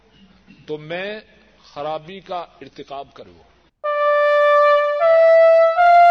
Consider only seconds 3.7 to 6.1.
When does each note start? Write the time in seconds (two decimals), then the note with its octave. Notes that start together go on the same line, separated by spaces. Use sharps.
3.85 D5
5.01 E5
5.78 F5